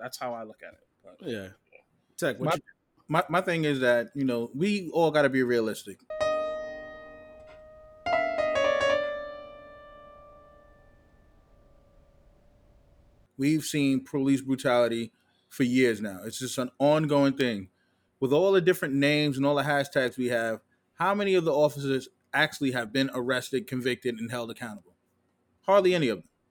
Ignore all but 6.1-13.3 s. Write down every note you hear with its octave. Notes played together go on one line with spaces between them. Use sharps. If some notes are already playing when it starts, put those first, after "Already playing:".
Already playing: D#5
D#5
F5
E5
D#5
C#5
D5
C#5
D5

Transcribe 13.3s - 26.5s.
We've seen police brutality for years now. It's just an ongoing thing. With all the different names and all the hashtags we have, how many of the officers actually have been arrested, convicted, and held accountable? Hardly any of them.